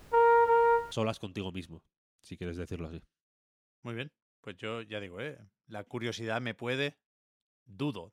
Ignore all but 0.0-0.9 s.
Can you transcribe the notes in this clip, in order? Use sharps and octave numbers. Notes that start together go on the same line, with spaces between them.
A#4
A#4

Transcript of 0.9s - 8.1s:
solas contigo mismo, si quieres decirlo así. Muy bien. Pues yo ya digo, ¿eh? la curiosidad me puede, dudo